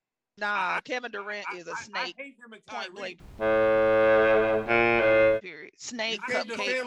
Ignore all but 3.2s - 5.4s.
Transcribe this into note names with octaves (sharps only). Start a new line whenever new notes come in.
A2
A#2
A2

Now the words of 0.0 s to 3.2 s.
Nah, I- Kevin Durant I- is a I- I snake. I, hate him and Point Kyrie. blank.